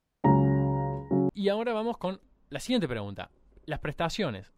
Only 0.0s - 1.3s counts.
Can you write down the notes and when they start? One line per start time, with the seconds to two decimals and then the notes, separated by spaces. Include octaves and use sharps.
0.24 C#2 C#3 F#3 C#4 A#5
1.11 C#3 F#3 C#4